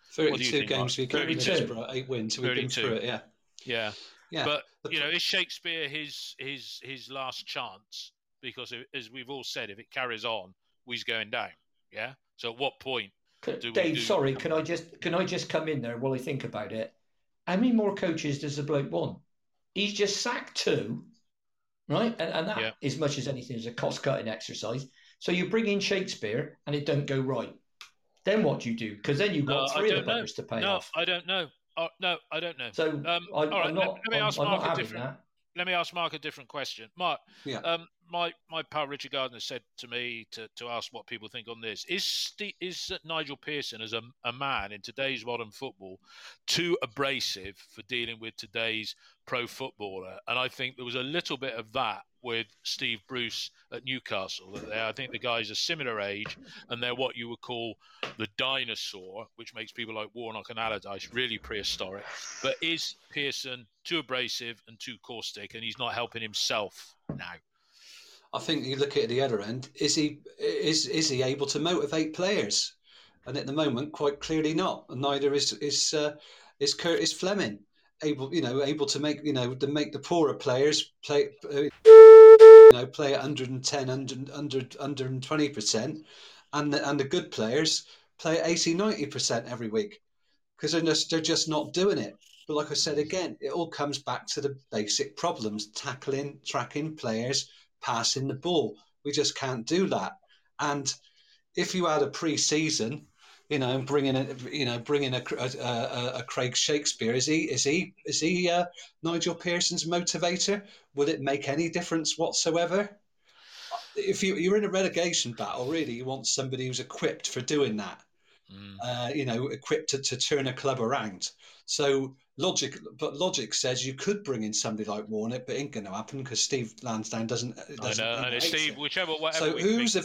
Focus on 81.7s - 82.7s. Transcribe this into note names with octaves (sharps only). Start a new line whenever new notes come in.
A4
A4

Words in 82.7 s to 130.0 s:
know, play at 110, 100, 100 120 percent, and the, and the good players play at 80, 90 percent every week because they're just they're just not doing it. But like I said again, it all comes back to the basic problems: tackling, tracking players, passing the ball. We just can't do that. And if you had a pre-season you know, bringing a, you know, bringing a, a, a, Craig Shakespeare. Is he, is he, is he uh, Nigel Pearson's motivator? Would it make any difference whatsoever? If you, you're in a relegation battle, really, you want somebody who's equipped for doing that. Mm. Uh, you know, equipped to, to turn a club around. So logic, but logic says you could bring in somebody like Warnock, but it ain't going to happen because Steve Lansdown doesn't. doesn't I know, and Steve, it. whichever, So who's think.